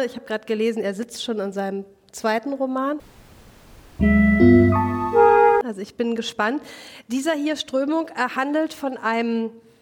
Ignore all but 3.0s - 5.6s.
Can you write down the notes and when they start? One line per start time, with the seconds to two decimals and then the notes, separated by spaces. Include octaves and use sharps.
3.99 D2 F#3 G#3 E5
4.40 G2 B3 F4
4.72 A5 C#6 D#6
5.12 G#4 A#4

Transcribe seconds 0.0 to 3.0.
Ich habe gerade gelesen, er sitzt schon an seinem zweiten Roman.